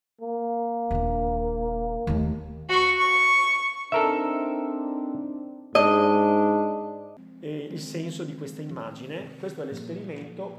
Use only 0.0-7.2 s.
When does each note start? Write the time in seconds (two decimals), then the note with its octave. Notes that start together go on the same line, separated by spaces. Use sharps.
0.21 A#3
0.91 D#1 D4
2.07 D#2 A3
2.69 F#4 C#6
2.98 C#6
3.92 C4 D4 D#4 A4 A#4 E5
5.75 G#2 D4 D#5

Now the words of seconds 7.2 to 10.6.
eh, il senso di questa immagine. Questo è l'esperimento